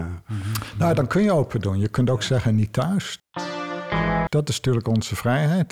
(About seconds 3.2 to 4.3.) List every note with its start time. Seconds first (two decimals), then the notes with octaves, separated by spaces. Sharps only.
3.36 F3 D4
3.92 G#1 E3 G#3